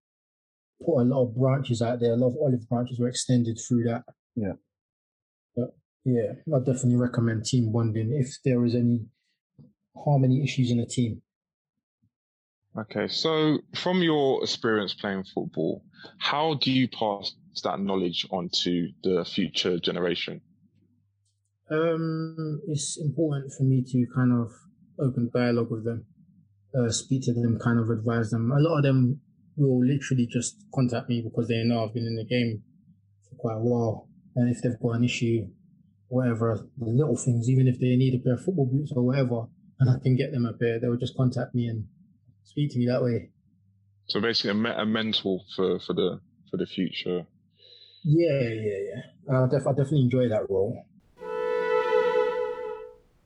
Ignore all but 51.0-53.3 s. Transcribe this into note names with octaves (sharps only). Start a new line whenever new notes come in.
A4 B4